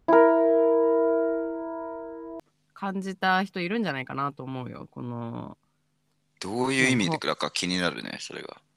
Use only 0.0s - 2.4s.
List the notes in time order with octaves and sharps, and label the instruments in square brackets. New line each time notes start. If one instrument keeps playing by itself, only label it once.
[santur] E4 A#4